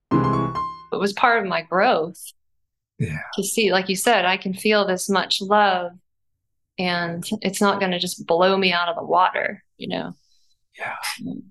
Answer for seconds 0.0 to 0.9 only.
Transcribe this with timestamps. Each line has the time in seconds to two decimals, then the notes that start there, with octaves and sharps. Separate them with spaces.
0.11 C2 C3 E3 G#3 C6
0.24 C6
0.33 C#6
0.55 C6